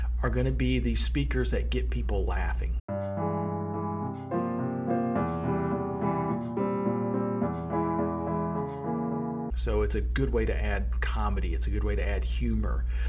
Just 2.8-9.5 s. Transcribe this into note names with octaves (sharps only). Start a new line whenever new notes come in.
G2
E3 G#3
G2
E3 G#3
C3
F3 A#3 F4 C5
C3
F3 A#3 F4 C5
E2
C3 E3 G3
E2
C3 E3 G3
A#2
G3 C4
A#2
G3 C4
E2
E3 G#3 E4
E2
E3 G#3 E4
C#3
E3 A#3
C#3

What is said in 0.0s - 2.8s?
are going to be the speakers that get people laughing.